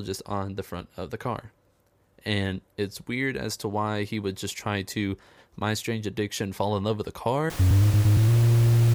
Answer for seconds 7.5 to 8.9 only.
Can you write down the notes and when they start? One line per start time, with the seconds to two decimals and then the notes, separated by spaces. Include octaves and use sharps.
7.59 F#2
7.71 G2
7.81 G#2
7.94 G#2
8.05 G#2
8.17 A2
8.28 A#2